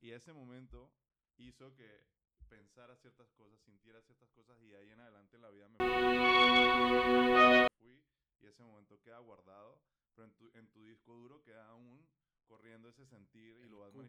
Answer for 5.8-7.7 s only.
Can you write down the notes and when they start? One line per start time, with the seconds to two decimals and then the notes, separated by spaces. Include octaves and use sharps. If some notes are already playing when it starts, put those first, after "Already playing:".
Already playing: B3 F#4
6.24 C#6
6.80 B3 F#4
7.36 D#5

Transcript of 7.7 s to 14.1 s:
fui y ese momento queda guardado, pero en tu, en tu disco duro queda aún corriendo ese sentir y El lo vas cookie.